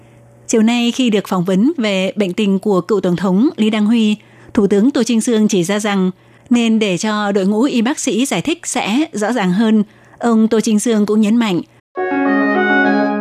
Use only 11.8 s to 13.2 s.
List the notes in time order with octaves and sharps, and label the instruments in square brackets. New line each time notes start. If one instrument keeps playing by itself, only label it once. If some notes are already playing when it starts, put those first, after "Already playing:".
[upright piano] F#4 [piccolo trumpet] C#5
[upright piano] C#4
[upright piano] G#3 [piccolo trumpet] D#5
[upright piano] G#3
[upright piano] F#4 [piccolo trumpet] F#5
[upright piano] C#4
[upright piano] G#3 [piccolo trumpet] G#5
[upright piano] G#3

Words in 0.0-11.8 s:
Chiều nay khi được phỏng vấn về bệnh tình của cựu Tổng thống Lý Đăng Huy, Thủ tướng Tô Trinh Sương chỉ ra rằng nên để cho đội ngũ y bác sĩ giải thích sẽ rõ ràng hơn. Ông Tô Trinh Sương cũng nhấn mạnh